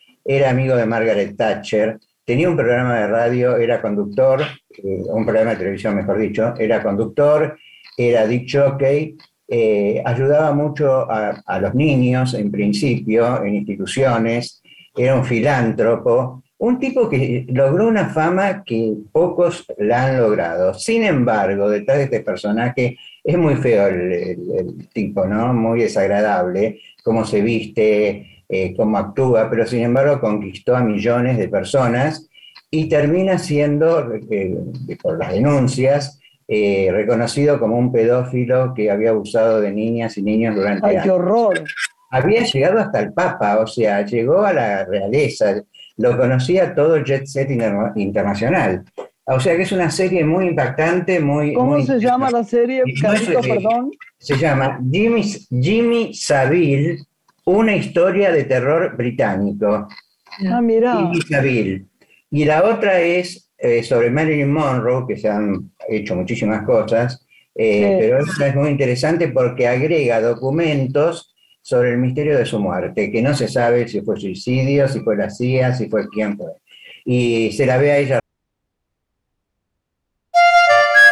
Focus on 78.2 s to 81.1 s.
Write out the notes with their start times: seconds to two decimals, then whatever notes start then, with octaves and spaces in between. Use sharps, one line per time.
80.35 F5
80.53 F5
80.68 D5
80.95 G#6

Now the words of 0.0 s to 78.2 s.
era amigo de Margaret Thatcher, tenía un programa de radio, era conductor, un programa de televisión mejor dicho, era conductor, era dick jockey, eh, ayudaba mucho a, los niños en principio, en instituciones, era un filántropo, un tipo que logró una fama que pocos la han logrado. Sin embargo, detrás de este personaje es muy feo el tipo, ¿no? Muy desagradable, cómo se viste, eh, cómo actúa, pero sin embargo conquistó a millones de personas y termina siendo, eh, por las denuncias, eh, reconocido como un pedófilo que había abusado de niñas y niños durante Ay, qué horror. Había llegado hasta el Papa, o sea, llegó a la realeza, lo conocía todo el jet set interna- internacional. O sea que es una serie muy impactante, muy... ¿Cómo muy se llama la serie, perdón? Se llama Jimmy, Jimmy Savile, una historia de terror británico. Ah, mira. Jimmy Savile. Y la otra es eh, sobre Marilyn Monroe, que se han hecho muchísimas cosas, eh, Sí. pero esta es muy interesante porque agrega documentos sobre el misterio de su muerte, que no se sabe si fue suicidio, si fue la CIA, si fue quién fue. Y se la ve a ella